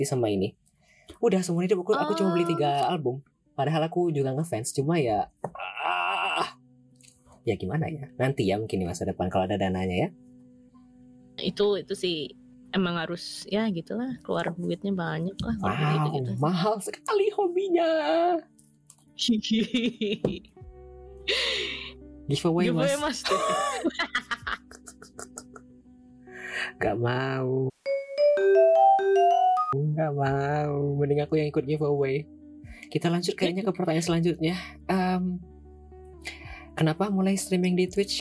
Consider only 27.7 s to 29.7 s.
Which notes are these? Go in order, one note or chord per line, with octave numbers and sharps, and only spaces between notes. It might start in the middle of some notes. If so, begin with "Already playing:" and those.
C#5
D5
G4
E5
G5
G4
F5
F#5
D#6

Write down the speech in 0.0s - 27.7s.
sama ini. Udah seumur hidup aku, aku cuma beli Oh. tiga album. Padahal aku juga ngefans. Cuma ya... ah, ya gimana ya. Nanti ya mungkin di masa depan kalau ada dananya ya. Itu itu sih emang harus ya gitulah keluar duitnya banyak lah Wow, gitu gitu. mahal sekali hobinya. Giveaway, Giveaway mas. mas. Gak mau,